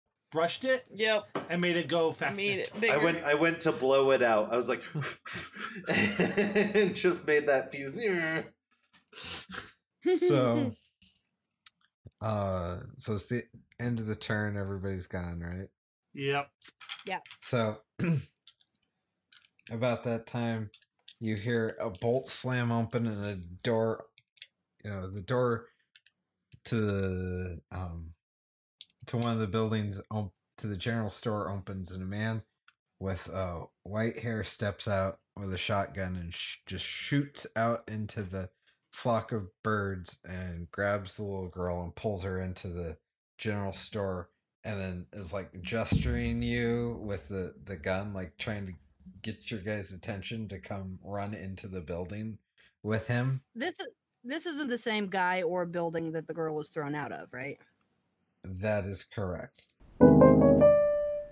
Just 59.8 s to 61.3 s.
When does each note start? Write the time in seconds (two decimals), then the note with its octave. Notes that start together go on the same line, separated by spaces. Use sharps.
60.00 E2 C3 D#3 G#3 B4
60.21 C5
60.41 C#5
60.61 D5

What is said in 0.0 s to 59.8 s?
brushed it Yep. and made it go faster. Made it bigger. I went I went to blow it out. I was like and just made that fuse. So, uh, so it's the end of the turn. Everybody's gone, right? Yep. Yep. So, about that time, you hear a bolt slam open and a door, you know, the door to the um to one of the buildings op- to the general store opens and a man with uh, white hair steps out with a shotgun and sh- just shoots out into the flock of birds and grabs the little girl and pulls her into the general store and then is like gesturing you with the the gun like trying to get your guys attention to come run into the building with him? This is this isn't the same guy or building that the girl was thrown out of, right? that is correct.